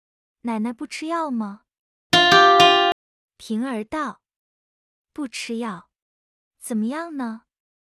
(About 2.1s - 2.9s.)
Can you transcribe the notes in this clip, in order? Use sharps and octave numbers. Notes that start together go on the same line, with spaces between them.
F4
G4
F4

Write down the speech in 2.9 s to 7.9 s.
平儿道：“不吃药，怎么样呢？”